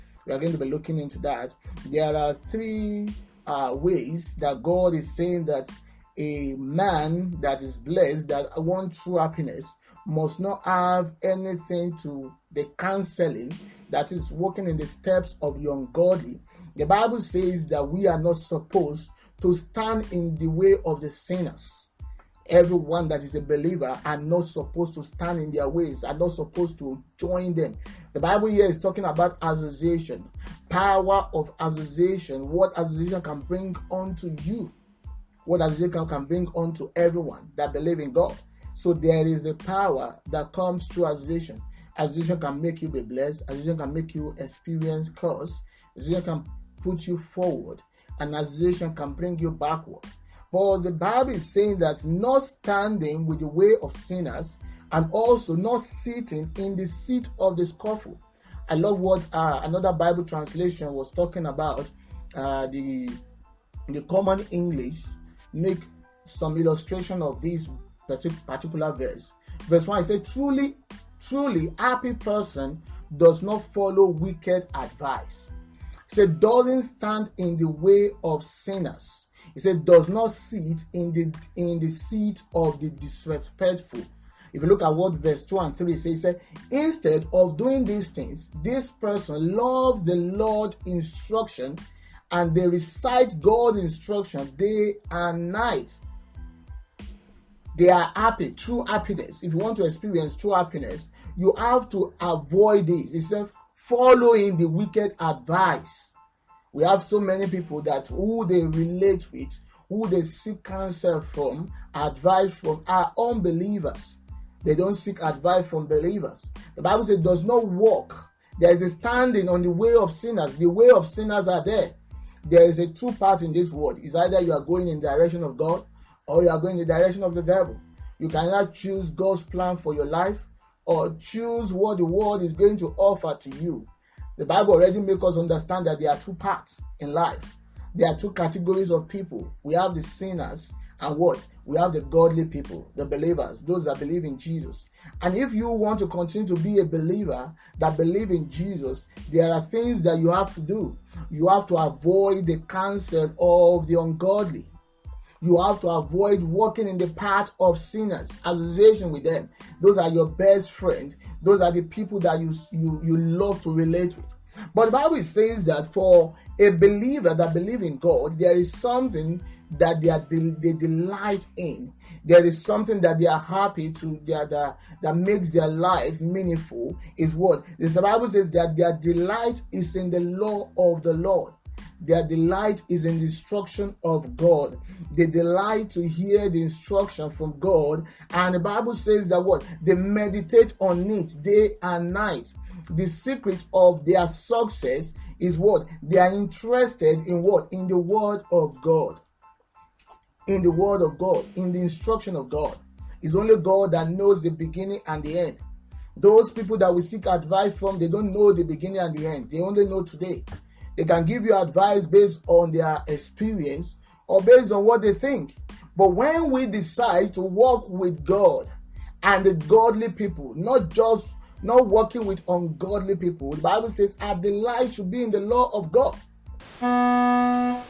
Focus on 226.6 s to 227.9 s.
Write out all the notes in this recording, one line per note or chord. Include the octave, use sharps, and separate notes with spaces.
B3